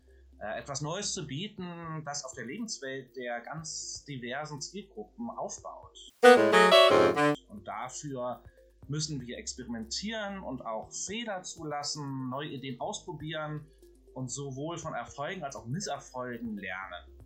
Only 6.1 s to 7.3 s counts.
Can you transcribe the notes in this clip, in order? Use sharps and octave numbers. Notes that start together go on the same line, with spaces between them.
A#3 B3
A2 G#3
F#3 A3 G#4 D#5
F#4 C#5 D5 E5
F2 G#2 C3 C4 C#4
D3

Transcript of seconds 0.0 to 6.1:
Äh, etwas Neues zu bieten, das auf der Lebenswelt der ganz diversen Zielgruppen aufbaut.